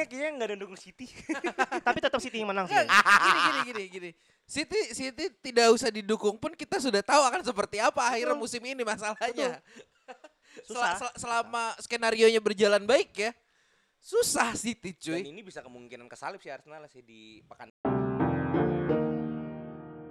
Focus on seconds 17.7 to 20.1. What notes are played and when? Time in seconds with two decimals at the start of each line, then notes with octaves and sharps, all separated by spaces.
17.85 D2 C3 G3
18.19 F1 F2 D#3
18.54 D#2 D3 F3
18.88 D#3 A#3 D#4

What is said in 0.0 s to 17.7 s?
ya kayaknya nggak ada yang dukung City. tapi tetap City yang menang sih. Gini gini gini gini. City City tidak usah didukung pun kita sudah tahu akan seperti apa akhirnya musim ini masalahnya. Susah. Sel- sel- selama skenario nya berjalan baik ya. Susah City Dan cuy. ini bisa kemungkinan kesalip sih Arsenal sih di pekan